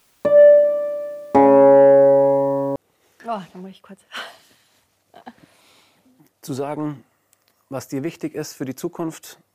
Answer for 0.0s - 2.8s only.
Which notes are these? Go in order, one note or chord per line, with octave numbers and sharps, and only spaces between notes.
D5
C#3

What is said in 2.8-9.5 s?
Oh, da muss ich kurz zu sagen, was dir wichtig ist für die Zukunft.